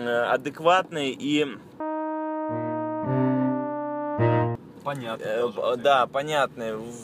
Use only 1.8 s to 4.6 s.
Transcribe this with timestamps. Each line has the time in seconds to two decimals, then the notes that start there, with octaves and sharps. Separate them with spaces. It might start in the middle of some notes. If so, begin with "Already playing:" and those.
Already playing: D#4
2.49 A#2
3.05 C3 D4
4.18 A#2 D#4